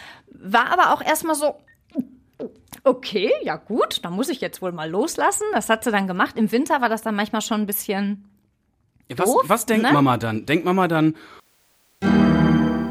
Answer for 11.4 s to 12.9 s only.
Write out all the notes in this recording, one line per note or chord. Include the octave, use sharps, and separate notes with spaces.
D#2 E3 G3 A#3 D#4 G6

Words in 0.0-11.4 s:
War aber auch erstmal so, okay, ja gut, dann muss ich jetzt wohl mal loslassen. Das hat sie dann gemacht. Im Winter war das dann manchmal schon ein bisschen Was, Doof, was denkt ne? Mama dann? Denkt Mama dann,